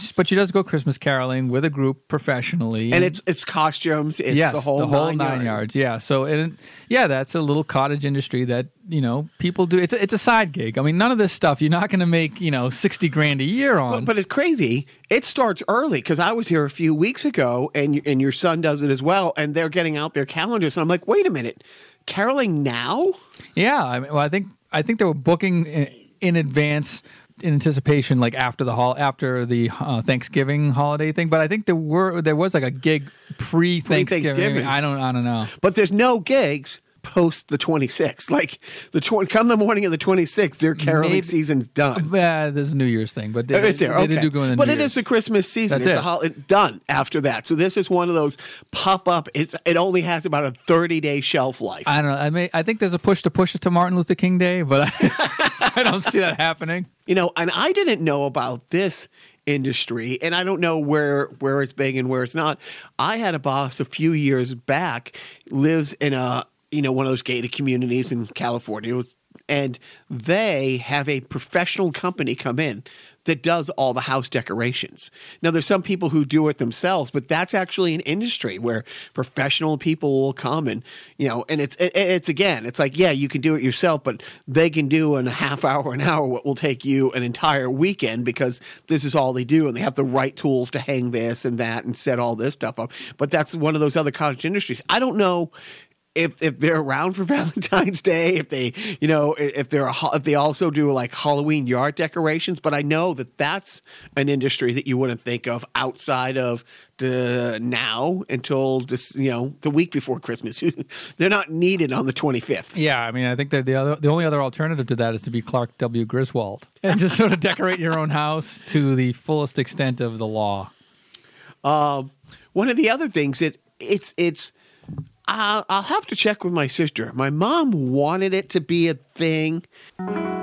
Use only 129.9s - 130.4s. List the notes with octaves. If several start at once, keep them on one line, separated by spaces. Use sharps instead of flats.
F#3
G#3
E4
F#4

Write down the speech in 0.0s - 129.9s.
but she does go Christmas caroling with a group professionally, and it's it's costumes. It's yes, the whole, nine, nine, yards. Yeah. So and yeah, that's a little cottage industry that you know people do. It's a, it's a side gig. I mean, none of this stuff you're not going to make you know sixty grand a year on. But it's crazy. It starts early because I was here a few weeks ago, and and your son does it as well, and they're getting out their calendars, and I'm like, wait a minute, caroling now? Yeah, I mean, well, I think I think they were booking in, in advance in anticipation, like after the hol- after the uh, Thanksgiving holiday thing. But I think there were there was like a gig. Pre-Thanksgiving. I don't I don't know. But there's no gigs post the 26th. Like the tw- come the morning of the 26th, their caroling Maybe- season's done. Uh, yeah, there's a New Year's thing, but they, Is there? they Okay. do go in the but New it Year's. is the Christmas season. That's it's it. hol- done after that. So this is one of those pop up. It's it only has about a 30 day shelf life. I don't know. I may I think there's a push to push it to Martin Luther King Day, but I, I don't see that happening. You know, and I didn't know about this industry, and I don't know where where it's big and where it's not. I had a boss a few years back lives in a you know one of those gated communities in California. And they have a professional company come in that does all the house decorations. Now, there's some people who do it themselves, but that's actually an industry where professional people will come and you know, and it's it, it's again, it's like yeah, you can do it yourself, but they can do in a half hour, an hour, what will take you an entire weekend because this is all they do, and they have the right tools to hang this and that and set all this stuff up. But that's one of those other cottage industries. I don't know if if they're around for Valentine's Day, if they you know if they're a, if they also do like Halloween yard decorations, but I know that that's an industry that you wouldn't think of outside of the now until this you know the week before Christmas. they're not needed on the 25th. Yeah, I mean, I think that the other, the only other alternative to that is to be Clark W. Griswold and just sort of decorate your own house to the fullest extent of the law. Um, one of the other things that it's it's I'll, have to check with my sister. My mom wanted it to be a thing,